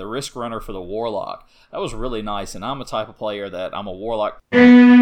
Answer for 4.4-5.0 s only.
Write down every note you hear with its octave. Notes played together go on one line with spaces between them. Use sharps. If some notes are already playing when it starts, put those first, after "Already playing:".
B3